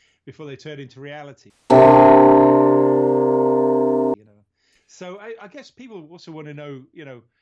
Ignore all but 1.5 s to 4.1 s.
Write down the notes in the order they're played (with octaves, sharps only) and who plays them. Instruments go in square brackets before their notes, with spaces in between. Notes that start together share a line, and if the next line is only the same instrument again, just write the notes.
[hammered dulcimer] C3 A#3 D4